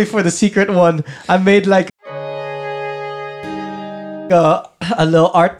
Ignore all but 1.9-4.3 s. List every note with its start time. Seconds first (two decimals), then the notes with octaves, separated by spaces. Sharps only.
2.05 D3 G#4 B4 C#5 D#5
3.43 G3 D#4 G#5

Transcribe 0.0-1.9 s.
for the secret one. I made like